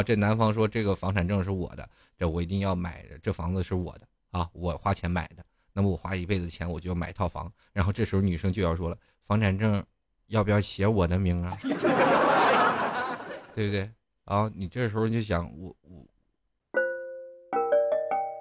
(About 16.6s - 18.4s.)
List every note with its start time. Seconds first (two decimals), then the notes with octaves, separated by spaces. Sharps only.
16.74 F4 C5
17.53 F4 A#4 G5
17.72 D5
17.92 D#5
18.11 G5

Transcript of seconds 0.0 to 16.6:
这男方说这个房产证是我的，这我一定要买，这房子是我的啊，我花钱买的。那么我花一辈子钱，我就要买套房。然后这时候女生就要说了，房产证。要不要写我的名啊？对不对？啊，你这时候就想我我